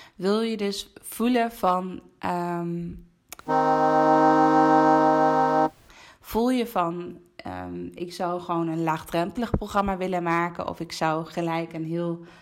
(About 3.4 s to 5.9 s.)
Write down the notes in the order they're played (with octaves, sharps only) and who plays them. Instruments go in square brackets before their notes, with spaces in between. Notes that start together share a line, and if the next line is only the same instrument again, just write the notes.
[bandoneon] D#3 C4 D#4